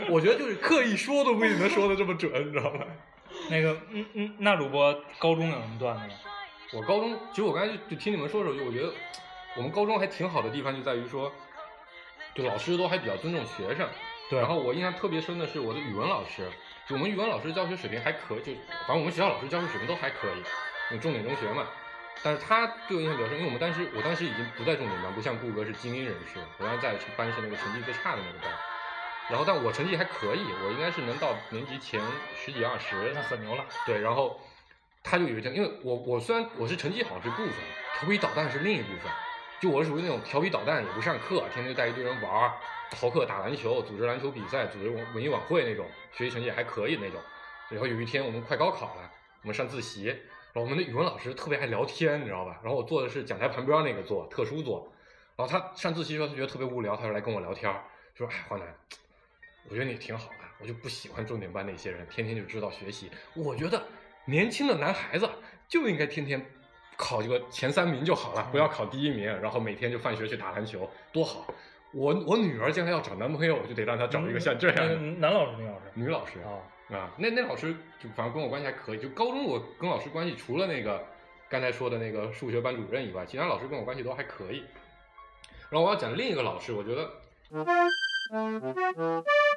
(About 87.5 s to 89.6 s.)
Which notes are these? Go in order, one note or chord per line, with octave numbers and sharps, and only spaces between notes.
D#3
F4
G6
A3
C3
F#4
E3
D5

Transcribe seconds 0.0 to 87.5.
我觉得就是刻意说都不一定能说的这么准，你知道吗？那个嗯嗯，那主播高中有什么段子吗？我高中，其实我刚才就就听你们说的时候，就我觉得我们高中还挺好的地方就在于说，就老师都还比较尊重学生，对然后我印象特别深的是我的语文老师，就我们语文老师教学水平还可以，就反正我们学校老师教学水平都还可以，因为重点中学嘛。但是他对我印象比较深，因为我们当时我当时已经不在重点班，不像顾哥是精英人士，我当时在班是那个成绩最差的那个班。然后但我成绩还可以，我应该是能到年级前十几二十，那很牛了。对，然后他就以为这样，因为我我虽然我是成绩好是部分，调皮捣蛋是另一部分。就我是属于那种调皮捣蛋，也不上课，天天带一堆人玩，逃课打篮球，组织篮球比赛，组织文艺晚会那种，学习成绩还可以那种。然后有一天我们快高考了，我们上自习，我们的语文老师特别爱聊天，你知道吧？然后我坐的是讲台旁边那个座，特殊座。然后他上自习的时候，他觉得特别无聊，他就来跟我聊天，说：“哎，华南，我觉得你挺好的，我就不喜欢重点班那些人，天天就知道学习。我觉得年轻的男孩子就应该天天考一个前三名就好了，不要考第一名，然后每天就放学去打篮球，多好。我我女儿将来要找男朋友，我就得让她找一个像这样的、嗯男老师，女老师。女老师。哦，啊，那那老师就反正跟我关系还可以。就高中我跟老师关系，除了那个刚才说的那个数学班主任以外，其他老师跟我关系都还可以。然后我要讲另一个老师，我觉得